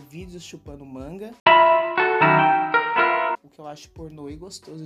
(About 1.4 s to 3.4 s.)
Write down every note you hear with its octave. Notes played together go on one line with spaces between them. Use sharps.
F4 D#5 E5 B5
F#4 A4
D#3 E3 F#3 C#4 D#4 E4
G5
A#4
B3 E4 F4 A#4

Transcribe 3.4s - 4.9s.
o que eu acho pornô e gostoso